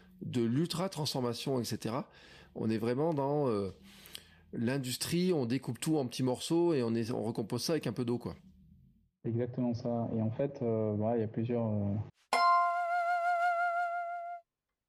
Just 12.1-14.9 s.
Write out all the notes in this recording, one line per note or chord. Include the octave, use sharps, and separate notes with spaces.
F5 C6